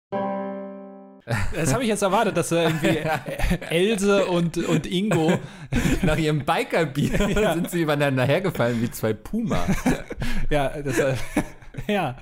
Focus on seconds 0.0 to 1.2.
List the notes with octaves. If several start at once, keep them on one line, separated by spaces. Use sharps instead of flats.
G3 C4 C#5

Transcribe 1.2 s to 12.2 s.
Das habe ich jetzt erwartet, dass irgendwie Else und, und Ingo, nach ihrem Bikerbier Ja. sind sie übereinander hergefallen wie zwei Puma. ja, das, äh,